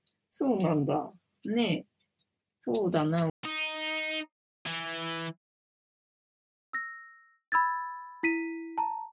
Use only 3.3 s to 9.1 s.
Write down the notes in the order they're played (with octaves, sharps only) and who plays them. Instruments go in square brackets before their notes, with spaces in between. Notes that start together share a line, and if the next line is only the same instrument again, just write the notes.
[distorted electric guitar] D#4
E3
[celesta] E6 A#6
B5 E6 G#6 A6
E4 B6 D#7
A5 A#5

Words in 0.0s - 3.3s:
そうなんだ。ね。そうだな。